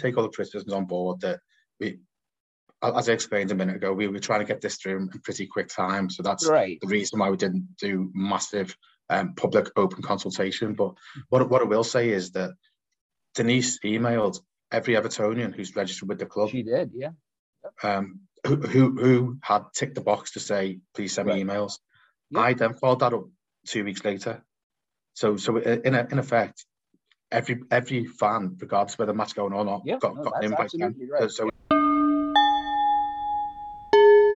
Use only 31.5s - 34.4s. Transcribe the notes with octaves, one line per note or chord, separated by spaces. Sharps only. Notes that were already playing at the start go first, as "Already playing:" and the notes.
D4
G#5
G#4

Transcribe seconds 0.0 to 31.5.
take all the criticisms on board. That we, as I explained a minute ago, we were trying to get this through in pretty quick time. So that's right. the reason why we didn't do massive um, public open consultation. But what, what I will say is that Denise emailed every Evertonian who's registered with the club. She did, yeah. Um, who, who, who had ticked the box to say, please send me emails. I then followed that up two weeks later. So, so in, a, in effect, every every fan, regardless whether the match going on or not, yeah, got, no, got an invite. Right. So,